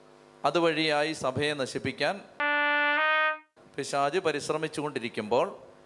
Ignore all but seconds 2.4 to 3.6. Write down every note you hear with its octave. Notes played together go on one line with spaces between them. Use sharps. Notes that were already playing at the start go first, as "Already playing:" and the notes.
Already playing: D4
D#4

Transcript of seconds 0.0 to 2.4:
അതുവഴിയായി സഭയെ നശിപ്പിക്കാൻ